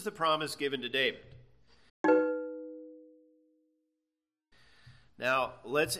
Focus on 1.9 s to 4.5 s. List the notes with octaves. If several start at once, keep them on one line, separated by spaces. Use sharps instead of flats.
D#4 B4